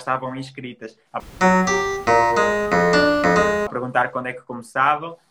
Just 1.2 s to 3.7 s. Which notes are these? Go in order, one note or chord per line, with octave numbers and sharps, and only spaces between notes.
F#3
G4
A#2
G#3
F2
D4
F2
G#3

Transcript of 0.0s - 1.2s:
estavam inscritas, a